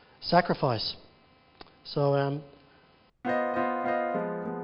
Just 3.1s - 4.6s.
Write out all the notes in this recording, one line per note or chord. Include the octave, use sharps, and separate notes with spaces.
B3 F4 C5 D#5
B3 F4 C5 D#5
B3 F4 C5 D#5
F3 G#3 B3
F3 G#3 B3